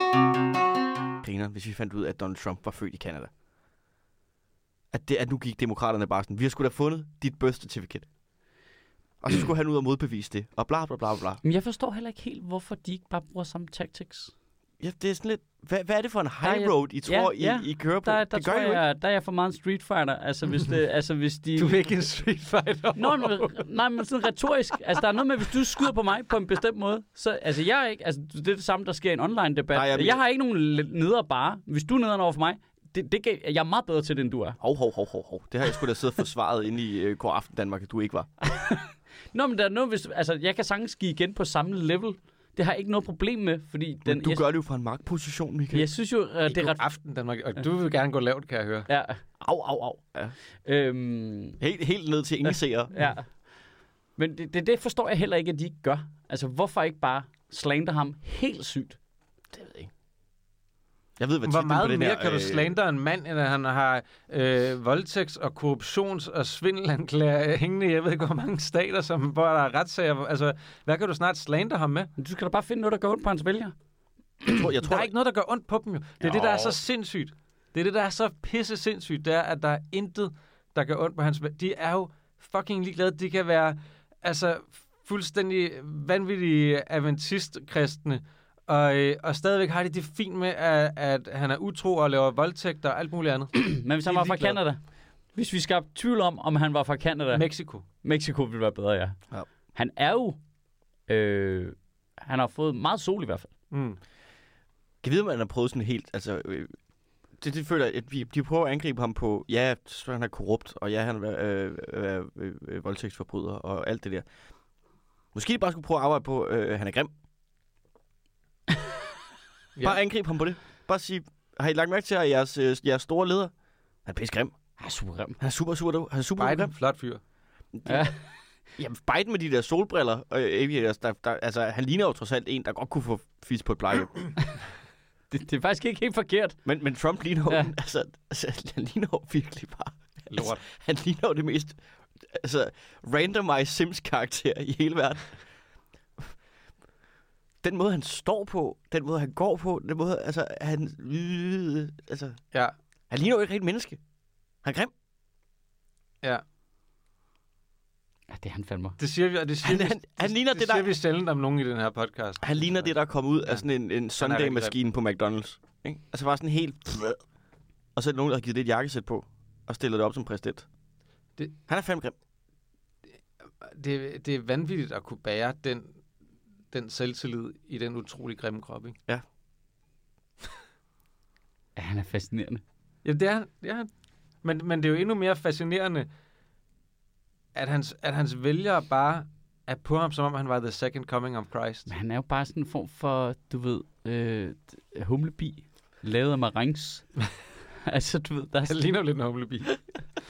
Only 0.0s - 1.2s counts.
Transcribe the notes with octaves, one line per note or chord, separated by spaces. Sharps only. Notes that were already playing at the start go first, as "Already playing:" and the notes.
Already playing: F#4
C3
C3
F#3 F#4
C4
C3